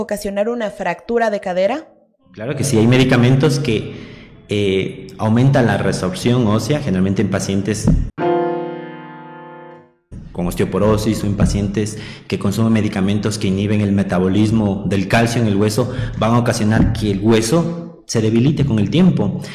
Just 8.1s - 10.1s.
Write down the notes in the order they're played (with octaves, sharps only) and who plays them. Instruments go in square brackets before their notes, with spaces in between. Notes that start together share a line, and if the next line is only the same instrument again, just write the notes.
[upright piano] D#3 F3 B3 F4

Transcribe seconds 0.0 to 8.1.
ocasionar una fractura de cadera. Claro que sí, hay medicamentos que eh, aumentan la resorción ósea, generalmente en pacientes